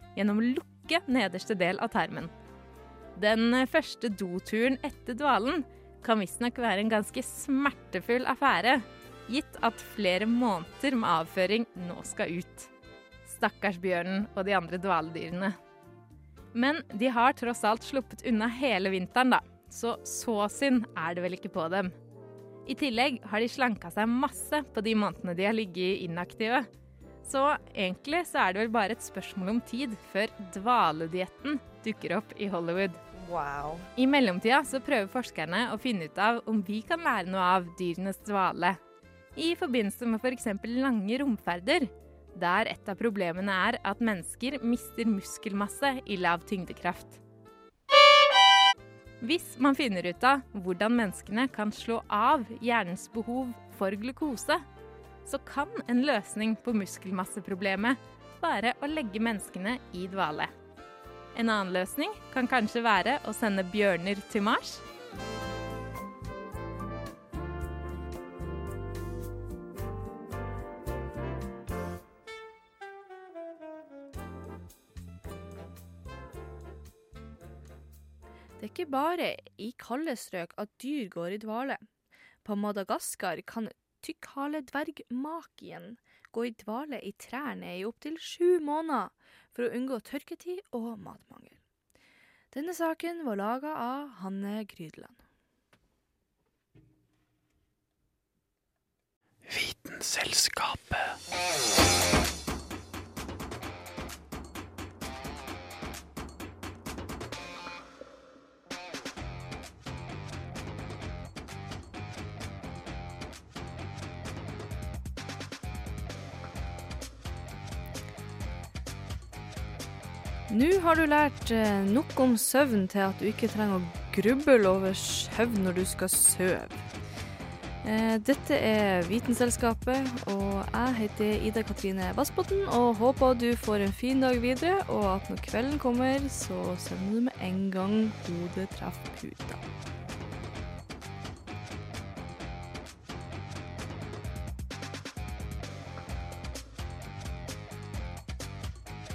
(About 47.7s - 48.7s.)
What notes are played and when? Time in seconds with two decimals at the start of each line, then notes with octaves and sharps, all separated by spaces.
47.91 C#5 D5
48.33 G5 B5